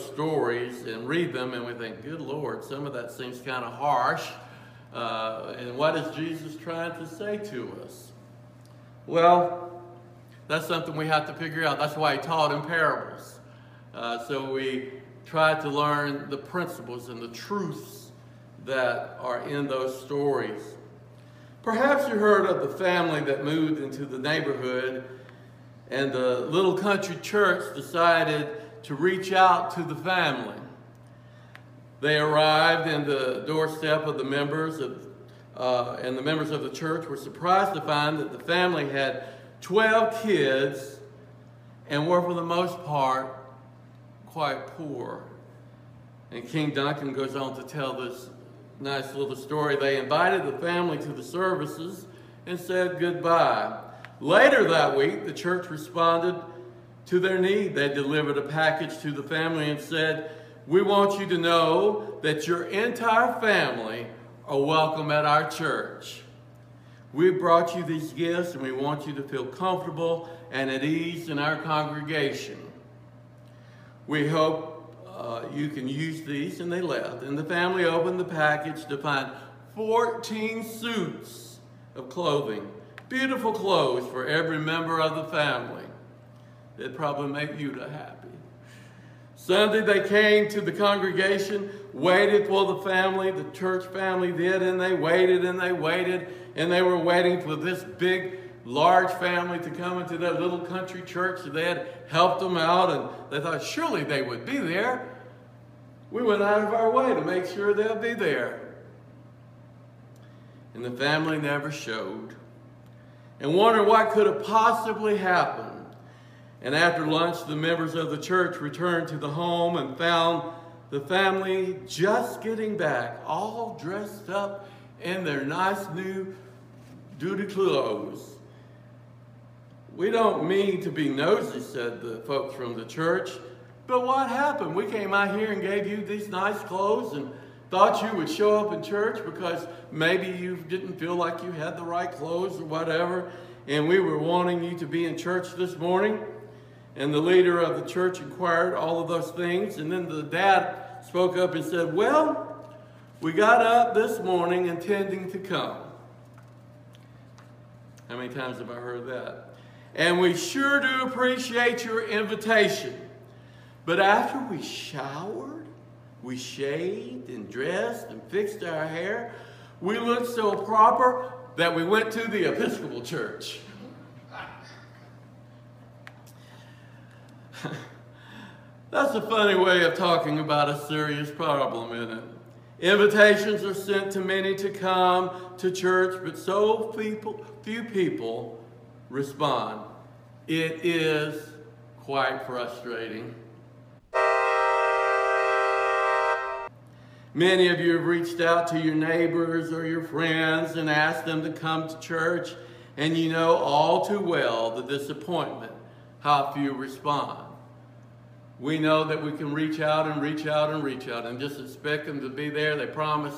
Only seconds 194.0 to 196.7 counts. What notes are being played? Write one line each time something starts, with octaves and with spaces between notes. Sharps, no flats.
G4 A#4 C5 D#5 E5